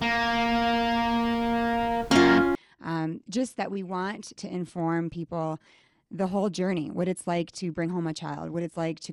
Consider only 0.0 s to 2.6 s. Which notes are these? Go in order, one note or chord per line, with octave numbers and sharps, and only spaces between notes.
A#3
F#2 A#3 C#4 F4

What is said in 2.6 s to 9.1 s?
Um, just that we want to inform people the whole journey what it's like to bring home a child, what it's like to